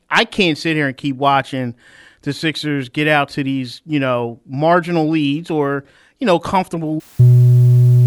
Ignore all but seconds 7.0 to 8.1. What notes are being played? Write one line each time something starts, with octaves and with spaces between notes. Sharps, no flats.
B2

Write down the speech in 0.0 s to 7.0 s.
I can't sit here and keep watching the Sixers get out to these you know marginal leads or you know comfortable